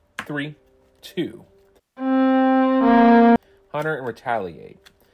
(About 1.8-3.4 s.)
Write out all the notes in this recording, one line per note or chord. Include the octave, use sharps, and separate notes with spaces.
C4
A#3